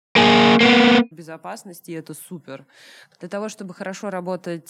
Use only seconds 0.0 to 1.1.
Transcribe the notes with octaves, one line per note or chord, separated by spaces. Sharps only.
A#3 G#4
A#3 B3